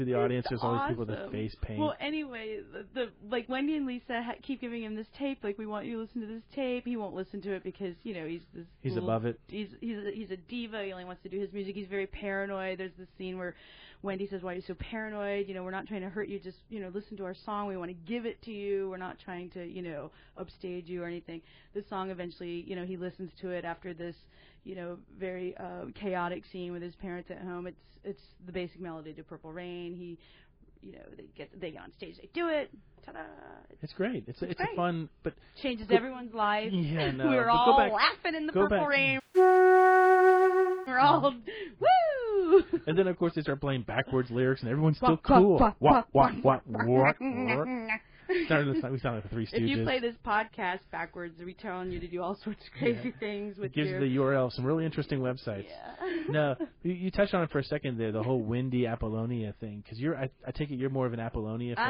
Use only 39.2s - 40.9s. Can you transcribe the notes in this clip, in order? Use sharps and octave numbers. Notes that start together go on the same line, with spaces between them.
F#4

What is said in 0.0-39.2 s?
the audience? There's all these people with awesome. face paint. Well, anyway, the, the like Wendy and Lisa ha- keep giving him this tape. Like, we want you to listen to this tape. He won't listen to it because you know he's this. He's little- above it. He's he's a, he's a diva. He only wants to do his music. He's very paranoid. There's this scene where Wendy says, "Why are you so paranoid? You know, we're not trying to hurt you. Just you know, listen to our song. We want to give it to you. We're not trying to you know upstage you or anything." The song eventually, you know, he listens to it after this, you know, very uh, chaotic scene with his parents at home. It's it's the basic melody to Purple Rain. He you know, they get they get on stage, they do it, ta-da! It it's great. It's a, it's great. a fun, but changes Go- everyone's life. Yeah, no, we were all back- laughing in the purple back- rain.